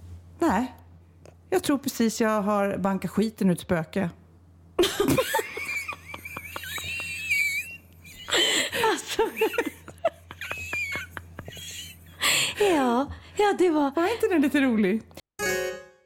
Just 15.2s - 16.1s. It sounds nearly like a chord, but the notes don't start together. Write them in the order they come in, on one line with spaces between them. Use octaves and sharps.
G#4 C#5 F#4 C5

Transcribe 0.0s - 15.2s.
nej, jag tror precis jag har bankat skiten ur ett spöke. Ja, ja, det var... Var inte den lite rolig?